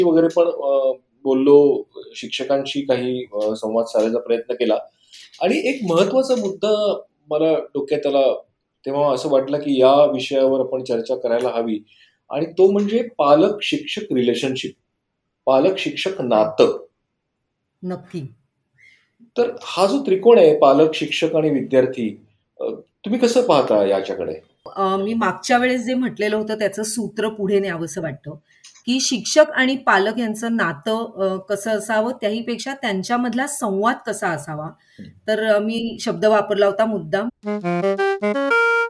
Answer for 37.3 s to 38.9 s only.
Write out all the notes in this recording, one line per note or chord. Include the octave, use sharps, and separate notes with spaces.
G#3
F3
G3
G4
G#3
C#4
A#4